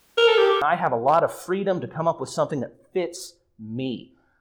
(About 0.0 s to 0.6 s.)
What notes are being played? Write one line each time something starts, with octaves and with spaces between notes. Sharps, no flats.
A#4
A4
G4